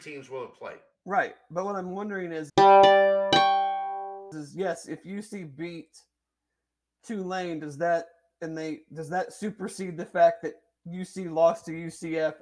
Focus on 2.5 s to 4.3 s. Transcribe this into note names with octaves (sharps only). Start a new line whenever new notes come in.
G3
D5
G5 C#6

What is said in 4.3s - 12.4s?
is yes, if UC beat Tulane, does that and they does that supersede the fact that UC lost to UCF